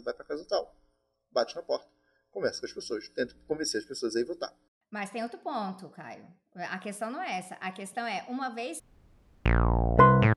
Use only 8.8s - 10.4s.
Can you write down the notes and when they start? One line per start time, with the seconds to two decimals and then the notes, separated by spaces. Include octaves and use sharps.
9.46 A#1
9.98 C2 B4 C6
10.22 A2